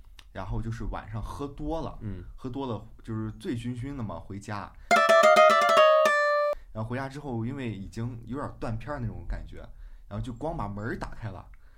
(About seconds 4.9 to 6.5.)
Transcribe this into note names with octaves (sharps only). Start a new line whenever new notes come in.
F5
D5 E5
D5 E5
D#5 F5
D#5 F5
D5 E5
F5
E5
C#5 D#5
D5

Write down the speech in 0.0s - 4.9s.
然后就是晚上喝多了，嗯喝多了就是醉醺醺的嘛，回家，